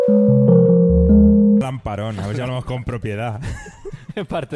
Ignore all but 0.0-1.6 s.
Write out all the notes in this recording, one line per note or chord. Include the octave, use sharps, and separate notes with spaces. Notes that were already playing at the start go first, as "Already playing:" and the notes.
Already playing: B4 C#5
G#3
C3
F3 A#4 C5
F3
D2
G#3